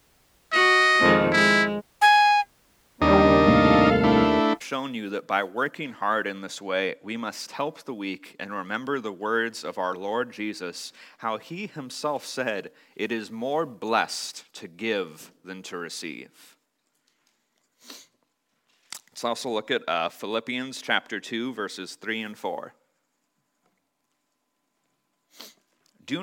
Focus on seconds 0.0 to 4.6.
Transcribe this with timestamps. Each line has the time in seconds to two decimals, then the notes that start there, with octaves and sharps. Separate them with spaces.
0.53 F#4 D#5
1.01 F2 D#3 G#3
1.32 G#3 E4
2.02 G#5
3.02 D#2 C#3 G3 D4 D#4 D#5
3.47 C2 A2 A#3 A4 F5
4.04 A3 D4 E4